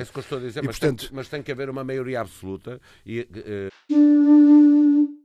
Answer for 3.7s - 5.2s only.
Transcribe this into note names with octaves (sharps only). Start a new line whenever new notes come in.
D4